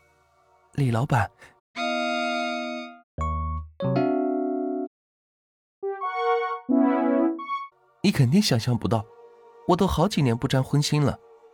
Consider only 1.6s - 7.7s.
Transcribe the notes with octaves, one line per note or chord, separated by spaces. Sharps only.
B3 E4 D#5 F5 D#6 C#7
D#2 C#6
C3 F#3 C#5
C4 D4 F#4 E5 F5
G4
A#4 F#5 C#6
B3 C#4 E4
C#6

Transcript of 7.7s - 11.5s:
你肯定想象不到，我都好几年不沾荤腥了，